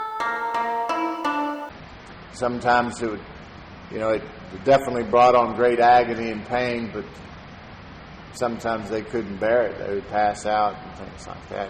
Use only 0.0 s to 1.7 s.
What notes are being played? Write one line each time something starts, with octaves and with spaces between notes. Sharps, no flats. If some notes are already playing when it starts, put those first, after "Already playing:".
Already playing: A4
A#3
A#3
E4
D4